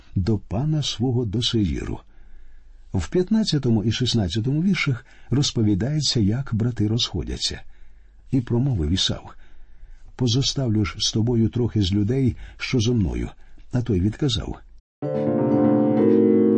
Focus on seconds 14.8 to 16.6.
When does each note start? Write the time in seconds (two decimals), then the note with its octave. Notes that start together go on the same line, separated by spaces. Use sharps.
15.02 D3 D4 A4 C5 F#5
15.14 A2
15.27 A#2
15.38 C3
15.49 A2 D4 A4 C5 F#5
15.57 A#2
15.64 A2
15.97 A2 A3 C4 D#4 F#4 A#4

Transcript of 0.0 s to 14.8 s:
до пана свого до Сеїру. В 15 і 16 віршах розповідається, як брати розходяться, і промовив Ісав Позоставлю ж з тобою трохи з людей, що зо мною. А той відказав